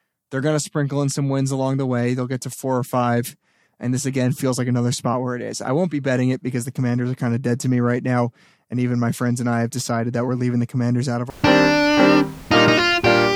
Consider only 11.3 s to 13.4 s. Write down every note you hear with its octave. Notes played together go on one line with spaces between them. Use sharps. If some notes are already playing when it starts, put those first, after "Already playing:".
D#3 G3 C4 D4
D#3 G3 C4
A#2 G3 A#3 D4 D#4 F4
D#4
F4
A#2 G3 A#3 D4 F4 G4